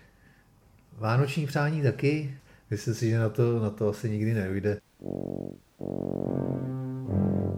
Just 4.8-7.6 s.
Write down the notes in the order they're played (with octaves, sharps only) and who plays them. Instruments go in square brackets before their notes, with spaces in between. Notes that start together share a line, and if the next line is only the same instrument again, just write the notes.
[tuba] F#1
F#1
[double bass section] C3
[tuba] F1 [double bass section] G2 D3 G3